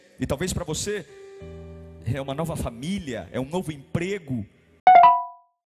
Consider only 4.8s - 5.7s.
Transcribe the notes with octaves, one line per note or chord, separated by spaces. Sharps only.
F#5
F5
B5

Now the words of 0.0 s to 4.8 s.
E talvez para você é uma nova família, é um novo emprego,